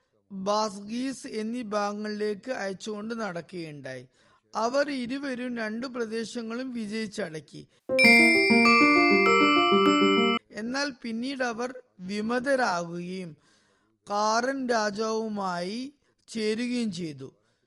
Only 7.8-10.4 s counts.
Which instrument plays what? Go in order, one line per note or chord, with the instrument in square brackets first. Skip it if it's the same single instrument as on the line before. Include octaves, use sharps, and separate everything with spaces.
[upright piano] C4
[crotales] D7
[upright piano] A#3 [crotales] C7
[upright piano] E4
G4
A#3
[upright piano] A#4 [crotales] D6
[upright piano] D4
F4
G3
[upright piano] A#4 [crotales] E6
[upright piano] D4
F4
G3
[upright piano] D4 [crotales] E6
[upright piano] G3
A#3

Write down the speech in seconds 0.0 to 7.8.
Badghis എന്നീ ഭാഗങ്ങളിലേക്ക് അയച്ചുകൊണ്ട് നടക്കുകയുണ്ടായി. അവർ ഇരുവരും രണ്ടു പ്രദേശങ്ങളും വിജയിച്ചടക്കി.